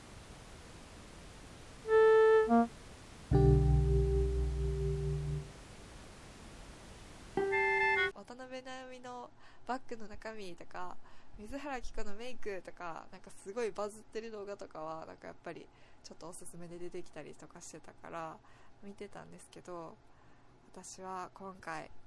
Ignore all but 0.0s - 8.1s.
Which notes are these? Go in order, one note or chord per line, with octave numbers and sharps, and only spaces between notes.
A4
A#3
B1 D3 G4
G4
A5 C7
A5
F#4